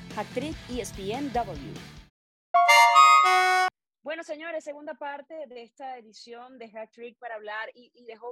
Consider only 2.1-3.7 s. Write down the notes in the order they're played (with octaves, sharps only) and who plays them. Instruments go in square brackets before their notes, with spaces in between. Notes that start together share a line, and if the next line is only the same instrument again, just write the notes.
[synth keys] F5 C#6
[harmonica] D5 F5 A#5 [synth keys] C7
[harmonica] C#6 D#6
F#4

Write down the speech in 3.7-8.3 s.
Bueno, señores, segunda parte de esta edición de Hat Trick para hablar y, y dejó